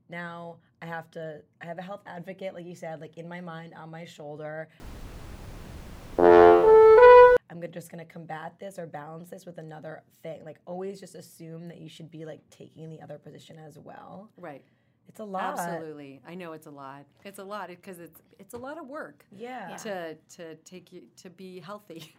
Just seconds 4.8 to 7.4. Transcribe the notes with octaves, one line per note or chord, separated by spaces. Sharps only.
F2
A4
B4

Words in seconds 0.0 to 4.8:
Now I have to. I have a health advocate, like you said, like in my mind, on my shoulder.